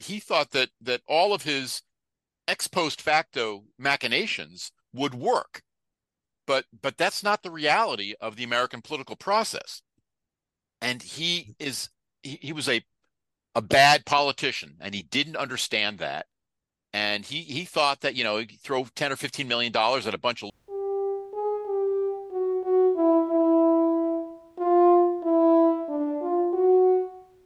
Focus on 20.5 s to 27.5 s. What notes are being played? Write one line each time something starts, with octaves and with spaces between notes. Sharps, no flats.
G4
G#4
G4
F#4
F#4
E4
E4
F4
E4
D4
F4
F#4